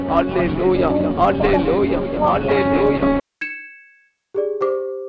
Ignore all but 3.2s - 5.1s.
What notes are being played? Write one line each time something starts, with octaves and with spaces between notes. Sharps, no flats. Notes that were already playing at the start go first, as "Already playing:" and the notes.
G#6 C#7 E7
G4 G#4 D5
G4 C5 D6